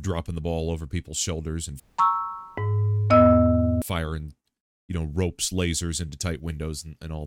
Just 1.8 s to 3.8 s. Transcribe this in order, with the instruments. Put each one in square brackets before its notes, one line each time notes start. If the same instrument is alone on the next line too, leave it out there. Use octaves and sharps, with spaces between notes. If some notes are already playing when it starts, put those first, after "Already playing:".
[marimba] A#5 C#6 E6
G#2
E2 B3 D#5 E6